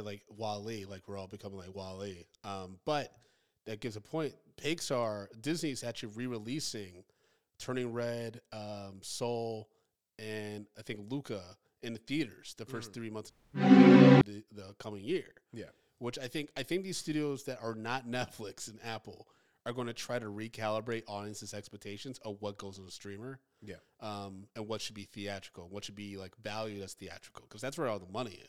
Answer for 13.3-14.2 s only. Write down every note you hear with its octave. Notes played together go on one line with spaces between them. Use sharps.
C#3 G3 B3 C4 F#4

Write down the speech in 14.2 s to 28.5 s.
of the, the coming year. Yeah. Which I think I think these studios that are not Netflix and Apple are going to try to recalibrate audiences' expectations of what goes on a streamer Yeah. um, and what should be theatrical, what should be like valued as theatrical, because that's where all the money